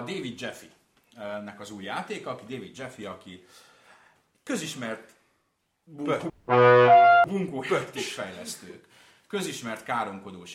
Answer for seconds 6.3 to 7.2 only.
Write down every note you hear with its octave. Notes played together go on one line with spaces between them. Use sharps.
B2
F5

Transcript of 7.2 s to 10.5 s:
bunkó játékfejlesztők. Közismert káromkodós